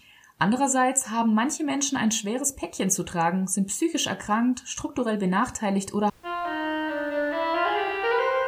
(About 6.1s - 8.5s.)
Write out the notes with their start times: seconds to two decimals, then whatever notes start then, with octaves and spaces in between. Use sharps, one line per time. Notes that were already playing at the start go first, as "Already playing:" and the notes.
6.24 F4
6.45 D#4
6.89 D4
7.11 D4
7.32 E4
7.55 F4
7.65 G#4
7.76 G4
8.03 A#4
8.11 B4
8.19 C5